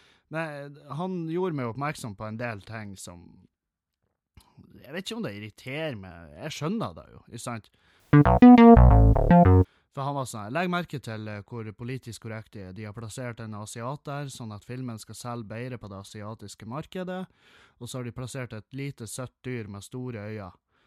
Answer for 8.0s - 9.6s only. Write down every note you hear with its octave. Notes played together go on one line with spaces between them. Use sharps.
D3
B1
B3
A#3
B1
A1
D1
F3
F#2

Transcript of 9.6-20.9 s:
For han var sånn Legg merke til eh, hvor politisk korrekt de er. De har plassert en asiat der, sånn at filmen skal selge bedre på det asiatiske markedet. Og så har de plassert et lite, søtt dyr med store øyne